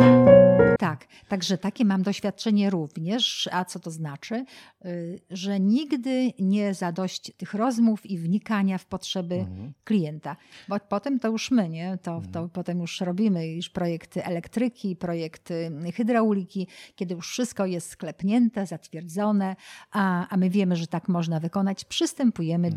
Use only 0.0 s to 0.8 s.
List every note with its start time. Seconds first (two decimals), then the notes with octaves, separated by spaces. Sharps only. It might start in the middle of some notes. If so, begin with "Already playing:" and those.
Already playing: B2 C5
0.26 F#3 C#5
0.59 A#4